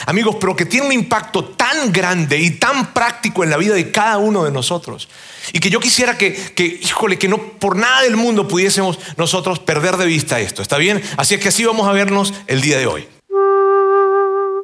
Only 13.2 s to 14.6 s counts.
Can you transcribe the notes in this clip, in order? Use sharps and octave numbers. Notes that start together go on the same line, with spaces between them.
G4